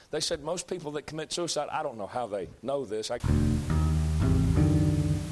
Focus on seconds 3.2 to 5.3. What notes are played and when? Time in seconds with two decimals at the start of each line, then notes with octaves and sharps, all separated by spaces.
3.24 E1 D2
3.70 D#2
4.20 G#1 E2 C3
4.55 C#2 F#2 D3 D#3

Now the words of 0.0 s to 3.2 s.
They said most people that commit suicide, I don't know how they know this, I